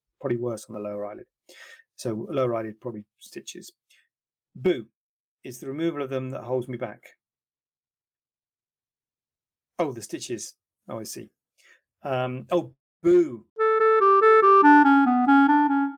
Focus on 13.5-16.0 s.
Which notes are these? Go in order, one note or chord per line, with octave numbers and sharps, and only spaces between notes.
A4
A4
G4
A4
G4
D4
C#4
B3
C#4
D4
C#4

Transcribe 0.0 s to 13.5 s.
probably worse on the lower eyelid. So lower eyelid probably stitches. Boo. It's the removal of them that holds me back. Oh, the stitches. Oh, I see. Um, oh, boo.